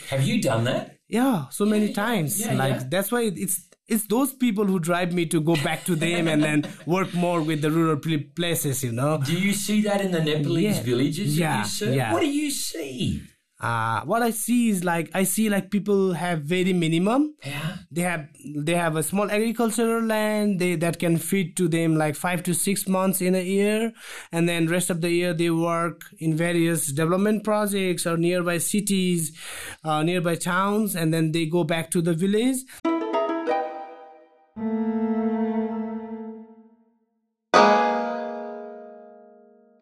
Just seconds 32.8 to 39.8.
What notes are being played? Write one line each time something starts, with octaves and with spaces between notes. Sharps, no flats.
E4 E5
A4
G#4 E5 A#5
E4
B4 D#5 G5
A3 A#3
G#3 A#3 C#4 G#4 B4